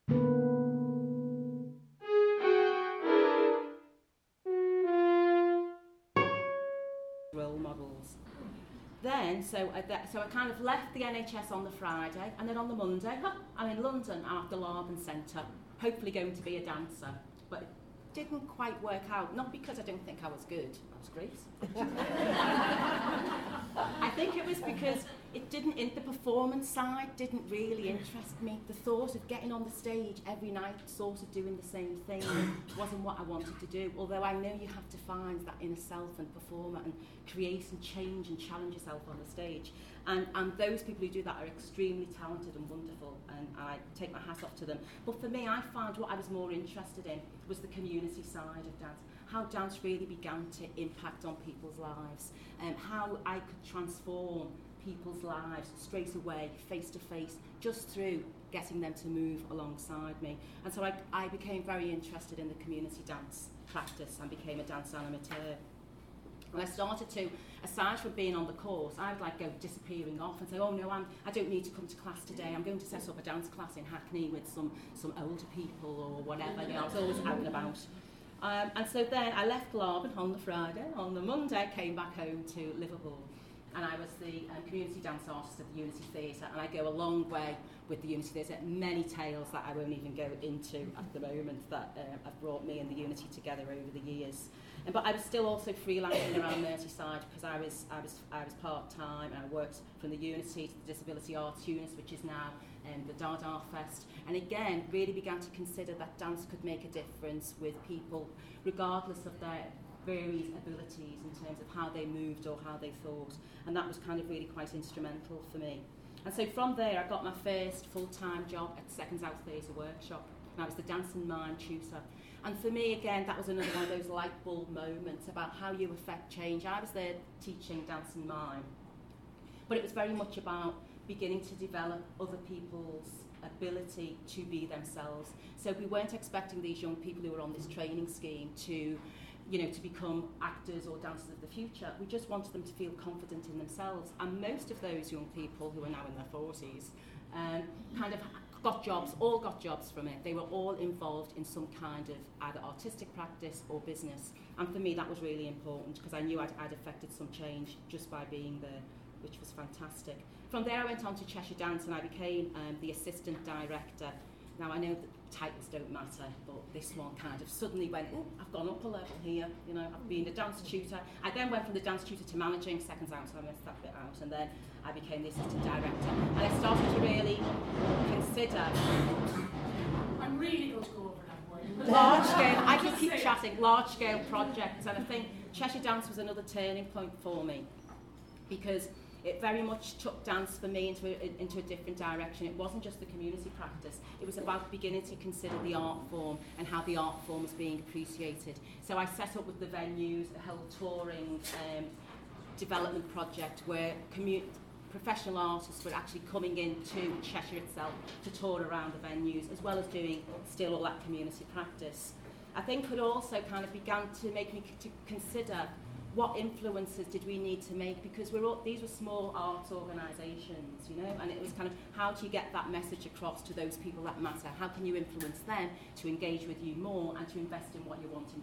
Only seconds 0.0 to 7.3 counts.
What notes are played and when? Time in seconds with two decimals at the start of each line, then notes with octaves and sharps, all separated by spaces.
0.08 D3 A#3 B3 B4
2.02 G#4
2.39 F#4 G#4 G5
3.03 D4 E4 G#4 A#4 B4
4.46 F#4
4.84 F4
6.16 C#5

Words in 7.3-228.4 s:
role models. Then, so I, so I kind of left the NHS on the Friday, and then on the Monday, huh, I'm in London, I'm at the Laban Centre, hopefully going to be a dancer. But it didn't quite work out, not because I didn't think I was good, I was great. I think it was because it didn't, in the performance side, didn't really interest me. The thought of getting on the stage every night, sort of doing the same thing, wasn't what I wanted to do. Although I know you have to find that inner self and perform and create and change and challenge yourself on the stage. And, and those people who do that are extremely talented and wonderful, and, and I take my hat off to them. But for me, I found what I was more interested in was the community side of dance how dance really began to impact on people's lives, and um, how I could transform people's lives straight away, face to face, just through getting them to move alongside me. And so I, I became very interested in the community dance practice and became a dance animateur. And I started to, aside from being on the course, I would like go disappearing off and say, oh no, I'm, I don't need to come to class today. I'm going to set up a dance class in Hackney with some, some older people or whatever. You know, I was always out and about. Um, and so then I left Laban on the Friday. On the Monday, I came back home to Liverpool. And I was the um, community dance artist at the Unity Theatre. And I go a long way with the Unity Theatre. Many tales that I won't even go into at the moment that uh, have brought me and the Unity together over the years. And, but I was still also freelancing around Merseyside because I was, I was, I was part-time and I worked from the Unity to the Disability Arts Unit, which is now um, the Dada Fest, and again really began to consider that dance could make a difference with people, regardless of their various abilities in terms of how they moved or how they thought, and that was kind of really quite instrumental for me. And so from there, I got my first full-time job at Seconds Out Theatre Workshop, and I was the dance and mime tutor. And for me, again, that was another one of those light bulb moments about how you affect change. I was there teaching dance and mime, but it was very much about beginning to develop other people's ability to be themselves. So we weren't expecting these young people who were on this training scheme to you know, to become actors or dancers of the future. We just wanted them to feel confident in themselves. And most of those young people who are now in their 40s um, kind of got jobs, all got jobs from it. They were all involved in some kind of either artistic practice or business. And for me, that was really important because I knew I'd, I'd affected some change just by being there which was fantastic. From there, I went on to Cheshire Dance and I became um, the assistant director. Now, I know that titles don't matter, but this one kind of suddenly went, oh, I've gone up a level here. You know, I've been a dance tutor. I then went from the dance tutor to managing seconds out, so I missed that bit out. And then I became the assistant director. And I started to really consider. I'm really going to go over that word. Large scale, I can keep chatting, large scale projects. And I think Cheshire Dance was another turning point for me because it very much took dance for me into a, into a different direction. It wasn't just the community practice, it was about beginning to consider the art form and how the art form was being appreciated. So I set up with the venues a whole touring um, development project where community professional artists were actually coming into Cheshire itself to tour around the venues as well as doing still all that community practice. I think it also kind of began to make me to consider what influences did we need to make because we're all, these were small arts organisations, you know, and it was kind of how do you get that message across to those people that matter? How can you influence them to engage with you more and to invest in what you're wanting